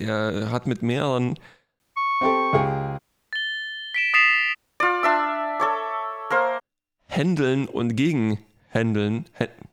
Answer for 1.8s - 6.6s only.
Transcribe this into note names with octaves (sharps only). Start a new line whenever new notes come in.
C#6
C4 G4 A4
C#2 G4 G#4
A6 G7
B6 D7 E7
D#6 A6 B6 C7 E7 F7
F4 D5
D4 E5 E6
A4 C#5 D6
A#3 A#4 C5